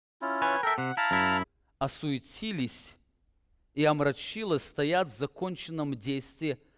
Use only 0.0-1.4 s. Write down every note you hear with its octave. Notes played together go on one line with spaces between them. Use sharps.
C#4 E4 F4
B4 C#5 G#5
A4 A#4 E5 G5
C3 F#5
E4 F5 A5 A#5
F#2 E4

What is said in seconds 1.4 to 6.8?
«осуетились» и омрачилось стоят в законченном действии